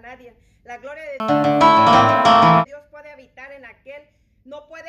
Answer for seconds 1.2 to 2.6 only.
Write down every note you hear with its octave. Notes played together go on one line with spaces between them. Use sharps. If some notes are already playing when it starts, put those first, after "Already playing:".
Already playing: A3
D3
D3
A3 E4
A2
A#3
A2 C4
A2
A3 A#3
E3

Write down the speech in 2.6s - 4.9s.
Dios puede habitar en aquel, no puede